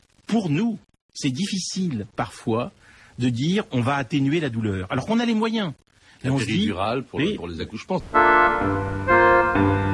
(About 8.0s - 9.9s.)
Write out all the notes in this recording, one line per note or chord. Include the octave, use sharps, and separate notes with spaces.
A#3 D4 F4 A4 E5
G2
A#3 F4 C5
G2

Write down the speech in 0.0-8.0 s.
pour nous, c'est difficile parfois de dire on va atténuer la douleur. Alors qu'on a les moyens. La péridurale pour, pour, les accouchements.